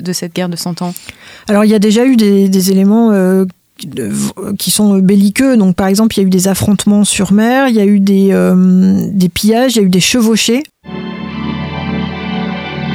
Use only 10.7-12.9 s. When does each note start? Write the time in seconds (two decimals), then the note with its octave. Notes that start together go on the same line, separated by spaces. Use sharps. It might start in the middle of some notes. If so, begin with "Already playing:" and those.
10.82 E2 D3 F#3 A3 A5 C6
11.25 B5 D6
11.67 G5 B5
12.10 F#5 A5
12.52 G5 B5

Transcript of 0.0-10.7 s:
cette guerre de 100 ans? Alors il y a déjà eu des, éléments euh, qui sont belliqueux. Donc, par exemple, il y a eu des affrontements sur mer, il y a eu des, euh, des pillages, il y a eu des chevauchés.